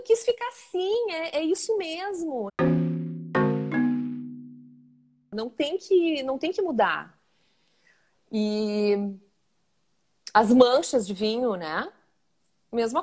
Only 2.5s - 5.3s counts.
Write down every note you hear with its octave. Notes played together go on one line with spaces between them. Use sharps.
E3 B3 C#4 F4 F#4 C5
D3 G#3 C4 F#4 A#4
B3 D#4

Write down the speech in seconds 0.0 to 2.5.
quis ficar assim, é, é isso mesmo,